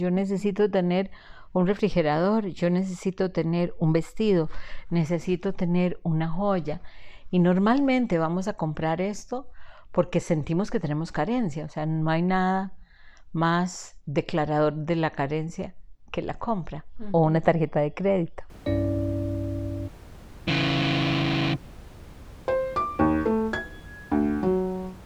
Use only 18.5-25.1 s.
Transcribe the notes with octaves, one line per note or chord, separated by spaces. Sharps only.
B1 G2 C#4 E4 D5
C#3 E3
C5
D6
D#2
A3
G#6
D2
F#3